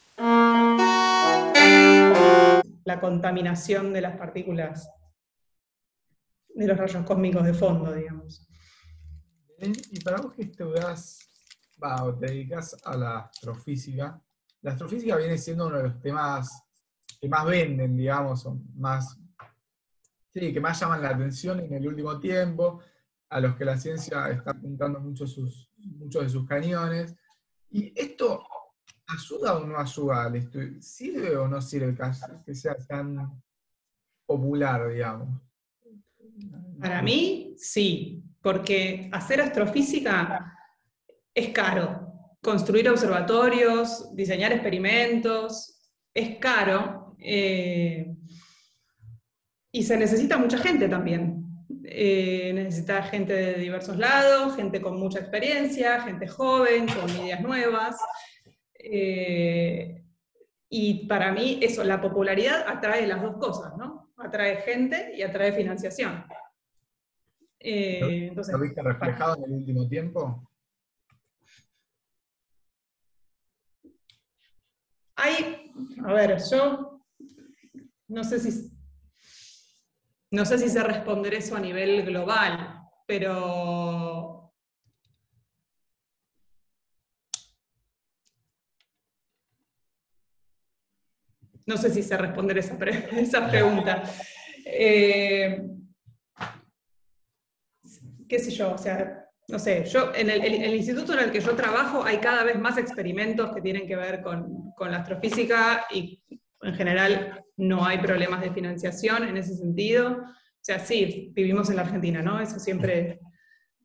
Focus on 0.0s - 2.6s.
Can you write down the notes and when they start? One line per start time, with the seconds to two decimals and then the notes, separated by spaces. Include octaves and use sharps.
0.21 A#3
0.79 F#4 A#5
1.23 E3
1.55 G3 D4
2.14 F3 F#4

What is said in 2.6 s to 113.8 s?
la contaminación de las partículas de los rayos cósmicos de fondo, digamos. Y para vos que estudias, o te dedicas a la astrofísica, la astrofísica viene siendo uno de los temas que más venden, digamos, o más, sí, que más llaman la atención en el último tiempo, a los que la ciencia está apuntando muchos de sus cañones. ¿Y esto ayuda o no ayuda al estudio? ¿Sirve o no sirve que sea tan popular, digamos? Para mí, sí, porque hacer astrofísica es caro. Construir observatorios, diseñar experimentos, es caro. Eh, y se necesita mucha gente también. Eh, necesita gente de diversos lados, gente con mucha experiencia, gente joven, con ideas nuevas. Eh, y para mí eso, la popularidad atrae las dos cosas, ¿no? Atrae gente y atrae financiación. Eh, ¿Lo viste reflejado en el último tiempo? Hay, a ver, yo no sé si no sé si sé responder eso a nivel global, pero no sé si sé responder esa, esa pregunta. Eh, qué sé yo, o sea, no sé, yo en el, el, instituto en el que yo trabajo hay cada vez más experimentos que tienen que ver con, con la astrofísica y en general no hay problemas de financiación en ese sentido. O sea, sí, vivimos en la Argentina, ¿no? Eso siempre